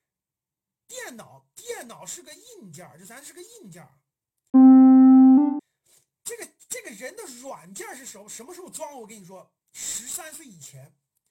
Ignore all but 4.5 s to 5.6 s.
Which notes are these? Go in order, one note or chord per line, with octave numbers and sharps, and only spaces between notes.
C4
D4